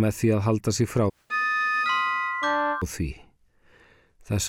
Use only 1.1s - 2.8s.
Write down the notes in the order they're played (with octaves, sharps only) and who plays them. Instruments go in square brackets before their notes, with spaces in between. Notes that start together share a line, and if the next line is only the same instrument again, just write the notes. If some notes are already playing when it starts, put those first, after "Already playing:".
[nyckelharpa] D#6 [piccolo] A6
[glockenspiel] C6 F6 [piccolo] B6
[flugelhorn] D4 [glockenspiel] D6 G6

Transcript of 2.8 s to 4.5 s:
því. Þess